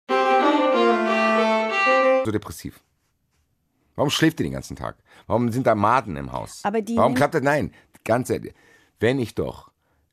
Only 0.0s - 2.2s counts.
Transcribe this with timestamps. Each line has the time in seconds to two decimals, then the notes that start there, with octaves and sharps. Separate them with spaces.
0.09 C4 G4
0.25 G4
0.41 D4 D#4
0.58 C4
0.73 A#3 F4
0.90 A3
1.06 G4
1.38 A4
1.70 G4
1.86 C4
2.03 C4